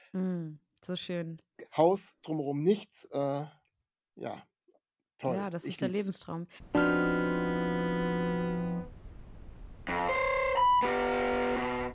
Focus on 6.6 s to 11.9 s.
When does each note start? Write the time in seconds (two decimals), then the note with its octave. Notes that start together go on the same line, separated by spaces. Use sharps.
6.75 F3 B3 C4 D4 D#4 F#4 F6
9.89 F2
10.09 C5 C#5
10.57 B5
10.83 B3 G4
11.56 B2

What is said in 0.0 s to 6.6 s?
Mm. So schön. Haus, drumherum nichts. Äh, ja, toll. Ja, das ich ist der Lebenstraum.